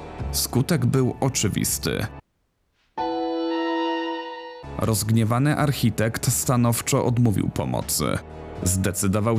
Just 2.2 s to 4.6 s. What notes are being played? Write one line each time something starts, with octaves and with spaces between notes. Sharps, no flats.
E4 B4 F#5 A5
A#5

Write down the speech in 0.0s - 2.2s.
Skutek był oczywisty.